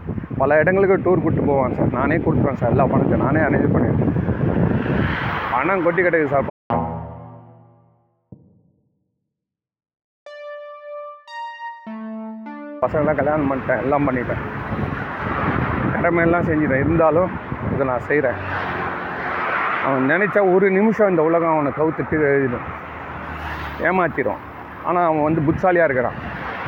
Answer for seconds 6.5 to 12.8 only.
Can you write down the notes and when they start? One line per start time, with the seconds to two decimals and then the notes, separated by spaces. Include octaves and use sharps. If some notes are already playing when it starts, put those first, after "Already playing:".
6.70 E2 A#2
10.26 D5
11.27 A#5
11.87 A3
12.46 D4